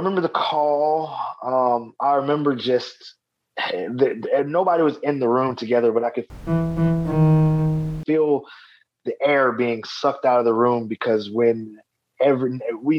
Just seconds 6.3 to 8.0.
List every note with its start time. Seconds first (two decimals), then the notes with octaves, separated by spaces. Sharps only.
6.47 E3
6.77 E3
7.06 D#3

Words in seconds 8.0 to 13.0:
feel the air being sucked out of the room because when every we